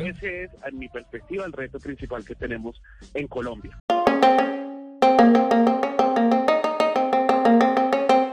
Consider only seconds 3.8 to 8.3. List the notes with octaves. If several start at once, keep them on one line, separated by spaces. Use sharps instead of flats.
F4
C#4
C4
C#4
C4
A#3
C4
A#3
C4
C#4
C4
A#3
C4
D#4
D#4
D#4
C4
C4
C4
A#3
C4
C4
C#4
C4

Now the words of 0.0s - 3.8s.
Ese es, en mi perspectiva, el reto principal que tenemos en Colombia.